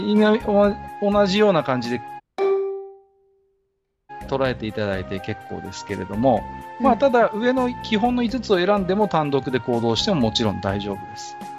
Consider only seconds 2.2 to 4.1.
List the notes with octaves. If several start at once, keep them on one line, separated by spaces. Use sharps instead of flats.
G4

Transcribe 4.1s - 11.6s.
捉えていただいて結構ですけれども、まあ、ただ上の基本の5つを選んでも単独で行動してももちろん大丈夫です。